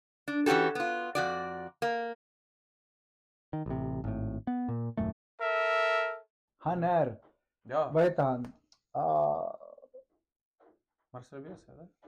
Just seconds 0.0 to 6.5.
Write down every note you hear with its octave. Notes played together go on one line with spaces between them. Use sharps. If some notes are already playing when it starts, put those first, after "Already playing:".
D4
E3 C#4 F#4 G4 A4
B3 F4
F2 F#4 D5
A#3
D#3
A1 C3
G#1 A2
B3
A#2
D#1 F#2 A3
A4 A#4 E5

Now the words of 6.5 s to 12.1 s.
Han är, Ja, vad heter han? Ah, Marcelo Bielsa eller?